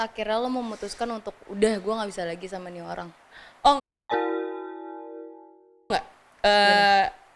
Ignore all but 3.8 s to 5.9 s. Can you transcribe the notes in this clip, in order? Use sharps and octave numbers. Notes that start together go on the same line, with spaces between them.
E4 F#4 A#4 D5 G#5 A5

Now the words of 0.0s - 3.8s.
akhirnya lo memutuskan untuk udah gue nggak bisa lagi sama nih orang. Oh